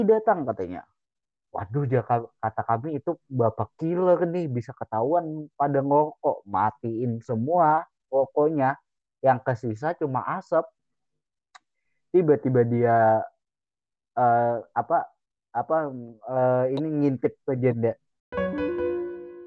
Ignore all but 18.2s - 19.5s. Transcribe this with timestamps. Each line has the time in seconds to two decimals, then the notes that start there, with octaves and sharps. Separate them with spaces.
18.32 B4
18.37 F#3 C#5
18.53 D4
18.58 B4
18.68 F4
18.78 B4
18.84 F4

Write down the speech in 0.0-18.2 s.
datang katanya. Waduh kata kami itu bapak killer nih bisa ketahuan pada ngerokok. Matiin semua rokoknya yang kesisa cuma asap. Tiba-tiba dia eh, apa apa eh, ini ngintip ke jendela